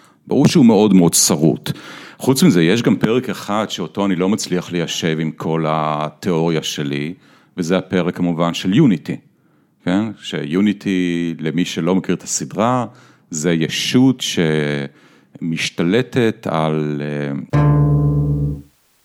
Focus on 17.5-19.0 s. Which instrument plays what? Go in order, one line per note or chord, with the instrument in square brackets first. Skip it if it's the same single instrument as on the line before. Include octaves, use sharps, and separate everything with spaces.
[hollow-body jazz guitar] C#2 D3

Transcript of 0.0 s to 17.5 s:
ברור שהוא מאוד מאוד שרוט. חוץ מזה, יש גם פרק אחד שאותו אני לא מצליח ליישב עם כל התיאוריה שלי, וזה הפרק כמובן של יוניטי. כן? שיוניטי, למי שלא מכיר את הסדרה, זה ישות שמשתלטת על... אה,